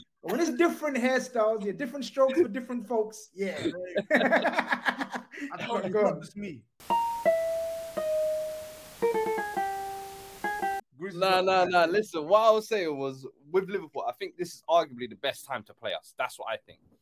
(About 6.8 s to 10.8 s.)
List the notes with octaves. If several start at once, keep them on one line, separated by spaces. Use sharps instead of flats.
A#5
E5
D#5
A#4
A4
A4
G#4
G4
G#4
G4